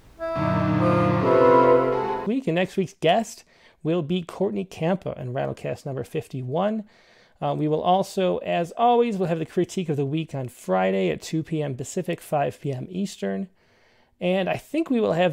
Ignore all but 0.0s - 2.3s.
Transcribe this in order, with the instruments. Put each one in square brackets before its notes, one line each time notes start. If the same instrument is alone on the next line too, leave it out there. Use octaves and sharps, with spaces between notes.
[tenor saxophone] E4
[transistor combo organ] F#2 A#2 D3 [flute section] D#4
[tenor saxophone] F3
[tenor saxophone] C3 [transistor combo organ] C4 C#4 [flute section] F4 A4 B4
[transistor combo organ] G#3 F#4 [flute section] A5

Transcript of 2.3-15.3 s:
week. And next week's guest will be Courtney Kampa in Rattlecast number 51. Uh, we will also, as always, we'll have the critique of the week on Friday at 2 p.m. Pacific, 5 p.m. Eastern. And I think we will have